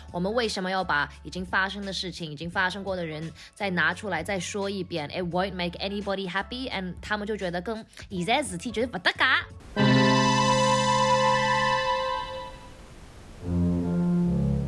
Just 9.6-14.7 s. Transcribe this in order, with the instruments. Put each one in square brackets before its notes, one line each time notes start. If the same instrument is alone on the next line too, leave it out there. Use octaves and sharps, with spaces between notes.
[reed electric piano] C3 G#3 [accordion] C5 G6 [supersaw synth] A5 B5
[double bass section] F2
F3
C#2